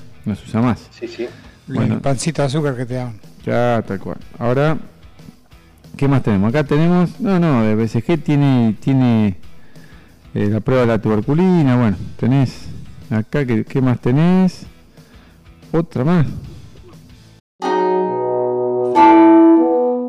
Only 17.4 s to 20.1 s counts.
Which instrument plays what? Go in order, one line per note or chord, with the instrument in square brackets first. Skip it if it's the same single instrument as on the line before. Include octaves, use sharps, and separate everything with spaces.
[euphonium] F#3 [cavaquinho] D#4 F#4 G#4
[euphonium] B2
[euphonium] E4 [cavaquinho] A4 D5 B5
[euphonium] B3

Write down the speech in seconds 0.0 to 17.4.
no se usa más. Sí, sí. Bueno. el pancito de azúcar que te dan. Ya, tal cual. Ahora, ¿qué más tenemos? Acá tenemos, no, no, de BCG tiene, tiene eh, la prueba de la tuberculina, bueno, tenés, acá, ¿qué, qué más tenés? Otra más.